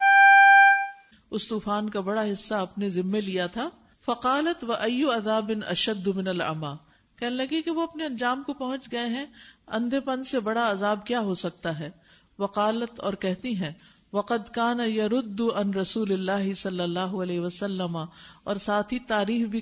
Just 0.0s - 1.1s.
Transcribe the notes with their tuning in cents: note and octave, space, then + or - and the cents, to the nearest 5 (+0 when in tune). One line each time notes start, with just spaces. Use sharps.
G5 +15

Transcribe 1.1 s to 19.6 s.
اس طوفان کا بڑا حصہ اپنے ذمے لیا تھا۔ فقالت و ایو عذاب اشد من العما کہنے لگی کہ وہ اپنے انجام کو پہنچ گئے ہیں۔ اندھے پن سے بڑا عذاب کیا ہو سکتا ہے۔ وقالت اور کہتی ہیں وقت کان یرد ان رسول اللہ صلی اللہ علیہ وسلم، اور ساتھ ہی تعریف بھی